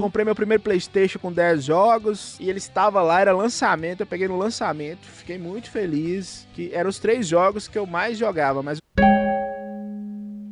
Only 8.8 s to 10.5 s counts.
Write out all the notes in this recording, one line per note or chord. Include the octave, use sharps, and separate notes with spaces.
G#3 C#5 G5